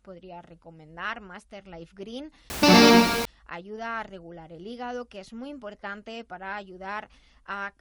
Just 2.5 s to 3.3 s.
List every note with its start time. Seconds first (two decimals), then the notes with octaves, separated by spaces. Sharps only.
2.63 D4
2.68 F#3
2.73 A#3